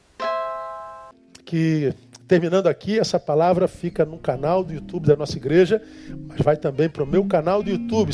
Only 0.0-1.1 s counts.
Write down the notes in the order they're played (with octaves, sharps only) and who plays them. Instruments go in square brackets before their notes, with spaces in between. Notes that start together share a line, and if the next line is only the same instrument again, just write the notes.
[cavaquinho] C5 E5 G#5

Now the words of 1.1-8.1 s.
que, terminando aqui, essa palavra fica no canal do YouTube da nossa igreja, mas vai também para o meu canal do YouTube.